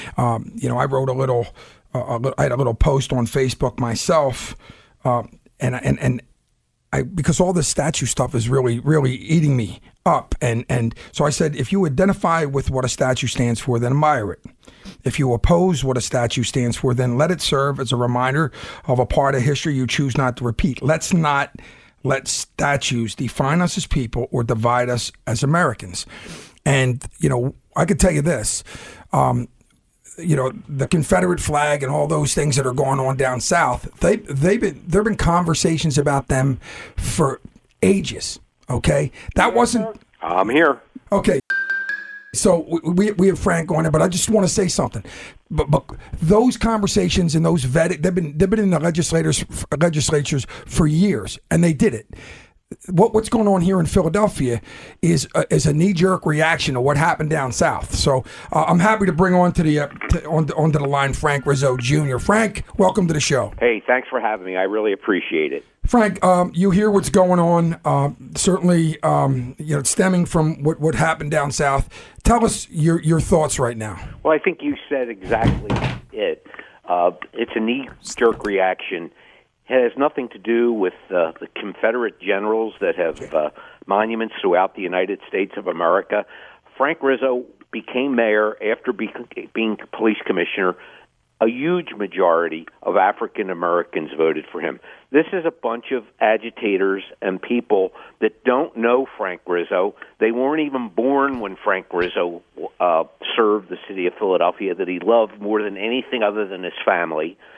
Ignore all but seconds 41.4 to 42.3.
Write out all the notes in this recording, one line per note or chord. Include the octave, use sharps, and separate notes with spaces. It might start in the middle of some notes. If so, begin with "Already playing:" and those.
G6
G6
G#6